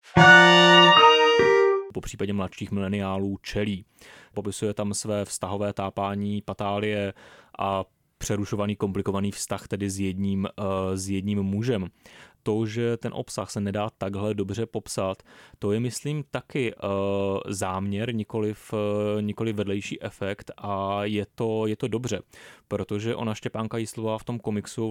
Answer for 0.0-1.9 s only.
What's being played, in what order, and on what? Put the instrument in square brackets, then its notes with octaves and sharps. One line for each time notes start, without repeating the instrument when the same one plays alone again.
[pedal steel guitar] F3 F#6 [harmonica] D5 F#5 [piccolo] A#5
[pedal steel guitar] D#4 D#6 [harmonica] A#4
[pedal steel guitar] G4